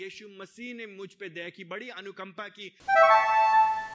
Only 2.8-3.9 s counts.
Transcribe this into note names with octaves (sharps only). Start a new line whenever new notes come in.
G5
E5
C#6
A5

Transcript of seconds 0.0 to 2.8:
यीशु मसीह ने मुझ पे दया की, बड़ी अनुकंपा की